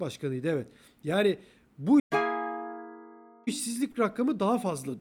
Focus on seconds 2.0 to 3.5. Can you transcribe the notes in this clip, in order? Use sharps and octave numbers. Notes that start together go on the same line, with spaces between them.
A#3 E4 G#4 F5 G#5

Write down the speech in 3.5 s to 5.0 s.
işsizlik rakamı daha fazla